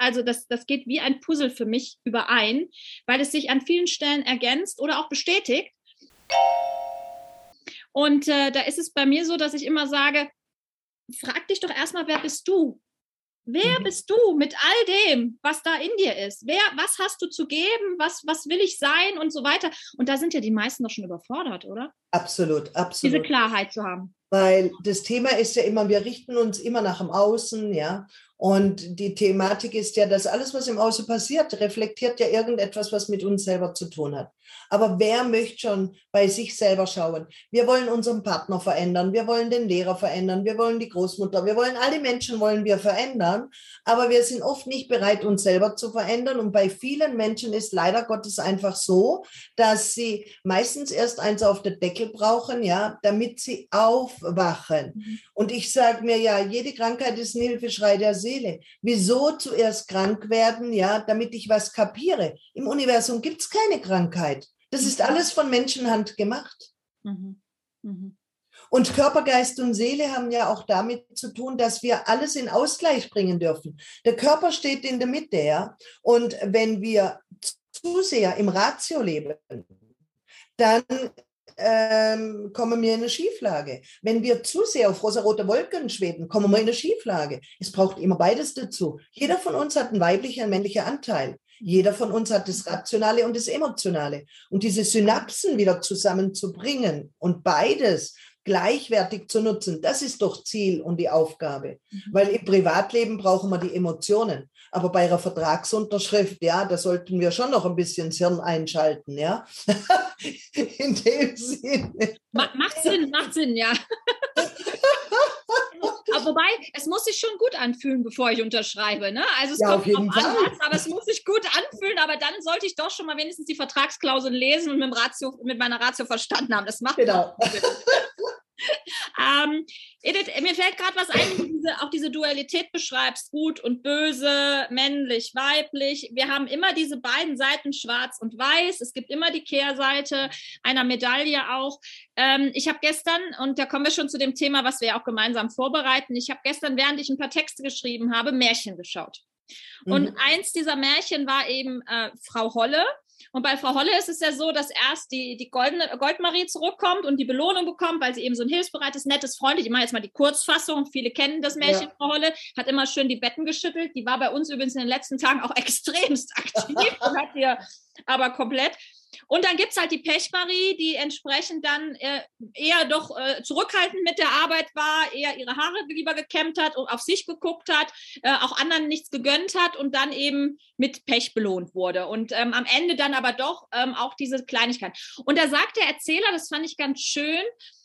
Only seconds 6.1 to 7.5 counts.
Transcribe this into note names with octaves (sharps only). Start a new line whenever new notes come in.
C#5 E5 F5 G5 A#5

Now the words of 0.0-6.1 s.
Also das, das geht wie ein Puzzle für mich überein, weil es sich an vielen Stellen ergänzt oder auch bestätigt.